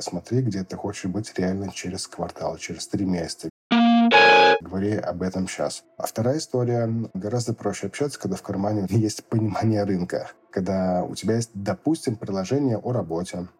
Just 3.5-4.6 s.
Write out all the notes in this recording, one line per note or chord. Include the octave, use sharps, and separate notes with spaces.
A#3
A4 A#4 C#5 G#5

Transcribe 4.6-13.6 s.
Говори об этом сейчас. А вторая история. Гораздо проще общаться, когда в кармане есть понимание рынка. Когда у тебя есть, допустим, приложение о работе.